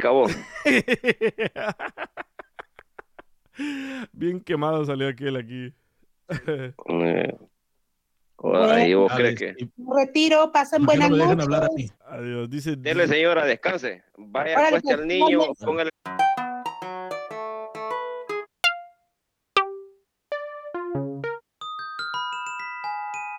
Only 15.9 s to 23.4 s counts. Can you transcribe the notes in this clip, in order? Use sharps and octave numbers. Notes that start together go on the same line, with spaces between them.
F#2
G5
B3
A#5
F#3
D5
A3
A3
B4
G#4
F5
G4
D5
F4
C#3
A#4
D#6
G6
F6
B5
E7
E7
B6
G#5
D#7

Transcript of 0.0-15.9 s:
cabo. Bien quemado salió aquel aquí. Ahí vos crees Alex, que. ¿y Retiro, pasen ¿Por qué buenas no noches. hablar a mí? Adiós. Dice, Dele, señora, descanse. Vaya, Órale, acueste al pues, niño, vale. póngale